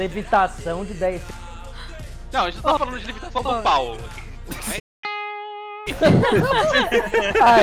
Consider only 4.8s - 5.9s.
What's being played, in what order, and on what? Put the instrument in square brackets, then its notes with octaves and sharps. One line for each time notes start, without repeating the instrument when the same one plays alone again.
[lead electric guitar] G#4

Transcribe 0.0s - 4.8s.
levitação de 10. Não, a gente tá falando de levitação do pau. É